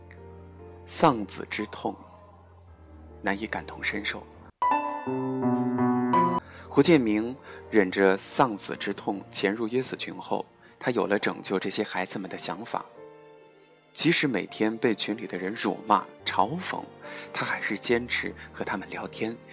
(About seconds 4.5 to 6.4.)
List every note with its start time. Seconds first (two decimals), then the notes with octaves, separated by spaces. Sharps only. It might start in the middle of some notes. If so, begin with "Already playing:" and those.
4.62 B5
4.71 D4 A5
5.06 C3
5.42 B2
5.78 B2
6.13 F3 B5